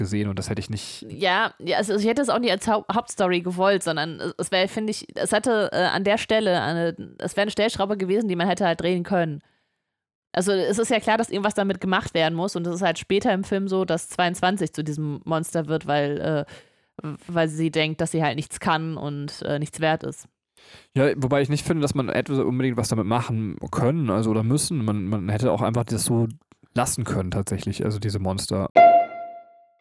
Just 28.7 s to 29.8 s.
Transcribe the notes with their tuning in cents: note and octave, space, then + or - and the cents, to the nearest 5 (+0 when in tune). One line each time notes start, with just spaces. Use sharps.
F5 -25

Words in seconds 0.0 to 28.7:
gesehen und das hätte ich nicht. Ja, ja also ich hätte es auch nicht als Hau Hauptstory gewollt, sondern es- es wäre, finde ich, es hätte äh, an der Stelle, eine, es wäre eine Stellschraube gewesen, die man hätte halt drehen können. Also es ist ja klar, dass irgendwas damit gemacht werden muss und es ist halt später im Film so, dass 22 zu diesem Monster wird, weil, äh, weil sie denkt, dass sie halt nichts kann und äh, nichts wert ist. Ja, wobei ich nicht finde, dass man etwas unbedingt was damit machen können, also oder müssen. Man, man hätte auch einfach das so lassen können, tatsächlich, also diese Monster.